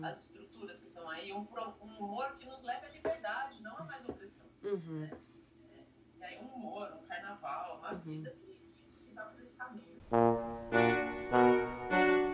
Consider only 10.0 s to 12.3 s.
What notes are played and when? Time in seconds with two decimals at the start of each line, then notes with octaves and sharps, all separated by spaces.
10.12 A#2
10.72 A#2 D4 F#4
11.32 B2 F#4 A#4
11.91 F#3 D4 F#4